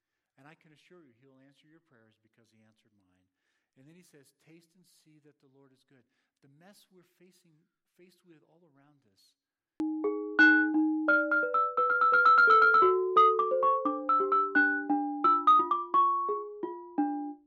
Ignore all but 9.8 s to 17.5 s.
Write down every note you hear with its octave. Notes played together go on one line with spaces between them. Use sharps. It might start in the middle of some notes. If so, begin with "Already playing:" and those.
Already playing: D#4
G#4
D#4 F#6
D#4
D5 F6
F6
B4
E6
B4 E6
F6
E6
B4 F6
E6
F6
A4 E6
F6
E6
F#4
A4 D#6
D6
C5
C#6
D4 D6
E6
G4
E6
D4 F#6
D4
F4 E6
D#6
F4
D6
F4 C#6
G#4
F4
D4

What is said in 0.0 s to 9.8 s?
And I can assure you, he'll answer your prayers because he answered mine. And then he says, Taste and see that the Lord is good. The mess we're facing, faced with all around us,